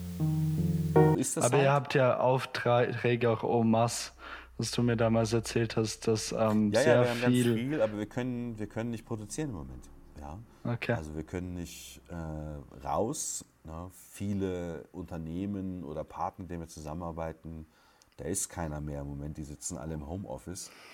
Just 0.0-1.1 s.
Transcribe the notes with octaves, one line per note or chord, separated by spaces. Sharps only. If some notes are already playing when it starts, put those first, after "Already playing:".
Already playing: F2
D#3
F2
D#3 F#4 A#4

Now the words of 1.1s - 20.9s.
ist das. Aber halt. ihr habt ja Aufträge auch en masse, was du mir damals erzählt hast, dass ähm, ja, sehr ja, wir haben viel. Ganz viel, aber wir können, wir können nicht produzieren im Moment. Ja. Okay. Also wir können nicht äh, raus. Ne? Viele Unternehmen oder Partner, mit denen wir zusammenarbeiten, da ist keiner mehr im Moment. Die sitzen alle im Homeoffice.